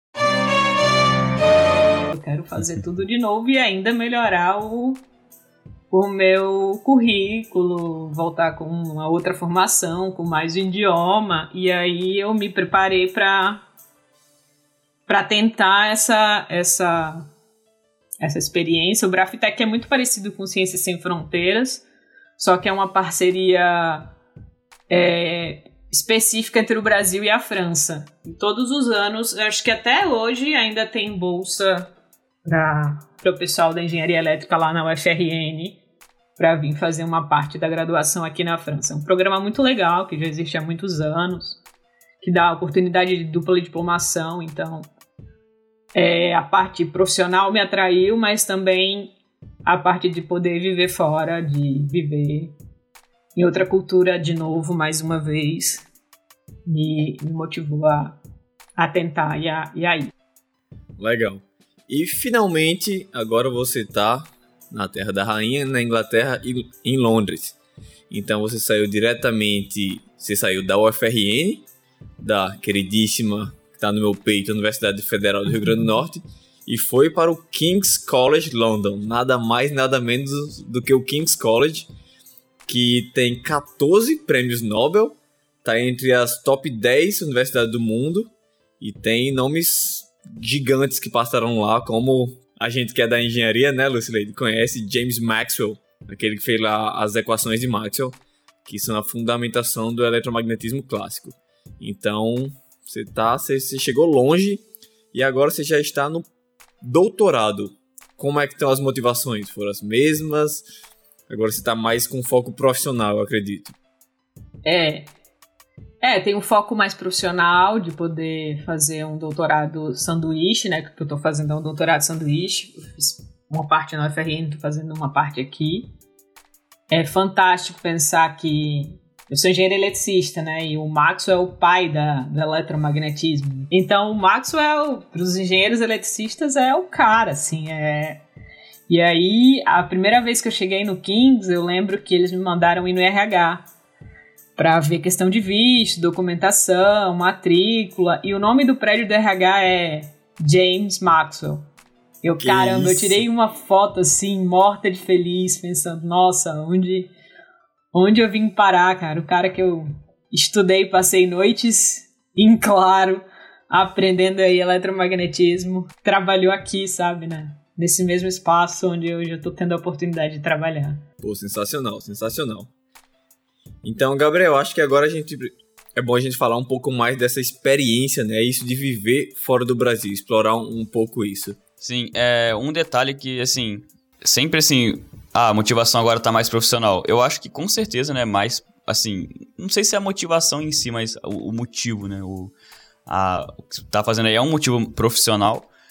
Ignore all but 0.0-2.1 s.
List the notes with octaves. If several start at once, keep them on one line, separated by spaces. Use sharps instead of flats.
B2 G3 C4 D#4 D5
C#5
C2 C3 F3 D5
F#2 D3 F3 A3 D4 D#5